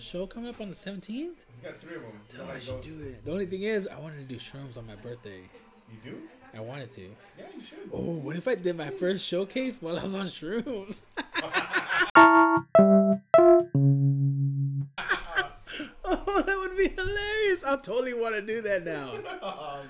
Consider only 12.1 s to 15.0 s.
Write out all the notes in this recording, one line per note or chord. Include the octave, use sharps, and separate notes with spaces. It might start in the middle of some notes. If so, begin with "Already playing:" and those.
E4 A5 A#5 C#6 F6
G3 E5
F4 E5
C#3